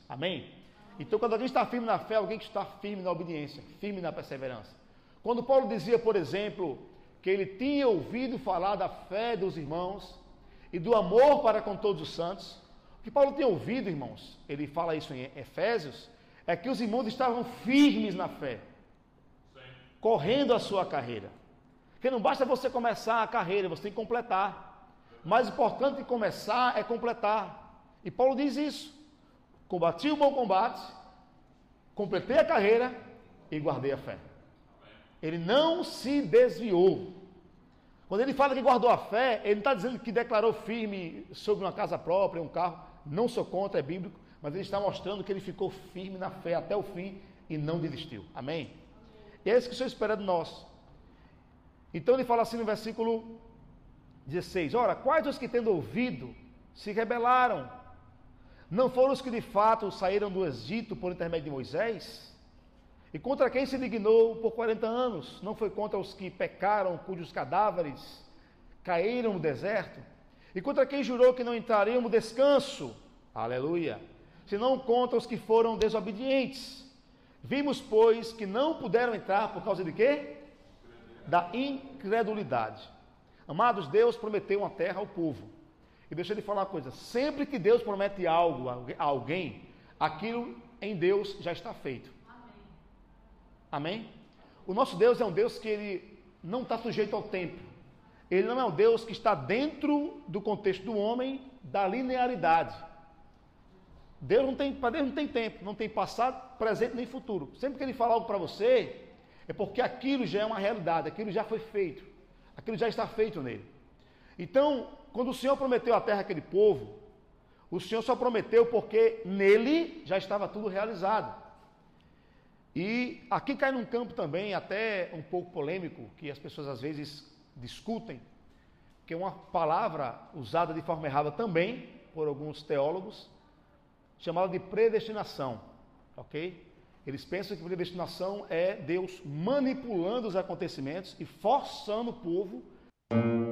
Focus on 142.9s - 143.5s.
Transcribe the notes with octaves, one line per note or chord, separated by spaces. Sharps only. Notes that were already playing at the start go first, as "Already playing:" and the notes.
A#2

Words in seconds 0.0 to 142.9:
Amém? Então, quando alguém está firme na fé, alguém que está firme na obediência, firme na perseverança. Quando Paulo dizia, por exemplo, que ele tinha ouvido falar da fé dos irmãos e do amor para com todos os santos. O que Paulo tinha ouvido, irmãos, ele fala isso em Efésios, é que os irmãos estavam firmes na fé, Sim. correndo a sua carreira. Porque não basta você começar a carreira, você tem que completar. Mais importante que começar é completar. E Paulo diz isso: combati o bom combate, completei a carreira e guardei a fé. Ele não se desviou. Quando ele fala que guardou a fé, ele não está dizendo que declarou firme sobre uma casa própria, um carro. Não sou contra, é bíblico, mas ele está mostrando que ele ficou firme na fé até o fim e não desistiu. Amém? E é isso que o Senhor espera de nós. Então ele fala assim no versículo 16: Ora, quais os que tendo ouvido se rebelaram? Não foram os que de fato saíram do Egito por intermédio de Moisés? E contra quem se dignou por 40 anos? Não foi contra os que pecaram, cujos cadáveres caíram no deserto? E contra quem jurou que não entrariam no descanso? Aleluia! Senão contra os que foram desobedientes. Vimos, pois, que não puderam entrar por causa de quê? Da incredulidade. Amados, Deus prometeu uma terra ao povo. E deixa eu lhe falar uma coisa: sempre que Deus promete algo a alguém, aquilo em Deus já está feito. Amém? O nosso Deus é um Deus que ele não está sujeito ao tempo. Ele não é um Deus que está dentro do contexto do homem, da linearidade. Deus não tem, para Deus não tem tempo, não tem passado, presente nem futuro. Sempre que ele fala algo para você, é porque aquilo já é uma realidade, aquilo já foi feito, aquilo já está feito nele. Então, quando o Senhor prometeu a terra àquele povo, o Senhor só prometeu porque nele já estava tudo realizado. E aqui cai num campo também até um pouco polêmico, que as pessoas às vezes discutem, que é uma palavra usada de forma errada também por alguns teólogos, chamada de predestinação, ok? Eles pensam que predestinação é Deus manipulando os acontecimentos e forçando o povo